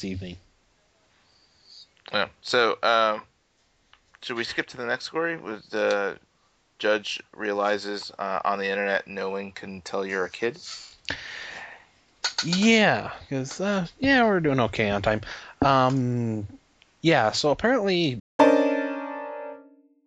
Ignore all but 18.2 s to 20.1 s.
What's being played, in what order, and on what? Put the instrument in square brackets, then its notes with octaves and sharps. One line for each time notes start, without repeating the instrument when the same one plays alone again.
[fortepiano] C#4 D4 A#4 C5 D#5 A5